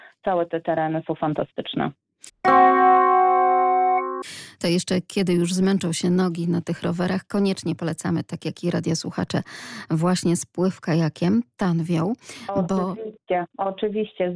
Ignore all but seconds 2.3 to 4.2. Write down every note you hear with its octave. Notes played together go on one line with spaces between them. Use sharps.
C4 F#4 F#5